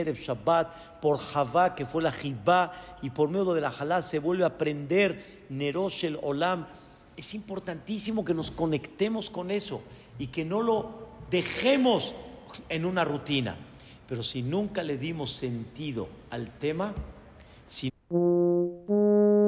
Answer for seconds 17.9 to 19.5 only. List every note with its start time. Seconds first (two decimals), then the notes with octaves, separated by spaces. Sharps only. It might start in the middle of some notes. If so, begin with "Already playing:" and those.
18.13 F3
18.90 G#3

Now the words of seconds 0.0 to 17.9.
Erev Shabbat, por Javá, que fue la Jibá, y por medio de la Halá se vuelve a aprender Nerosh el Olam. Es importantísimo que nos conectemos con eso y que no lo dejemos en una rutina. Pero si nunca le dimos sentido al tema, si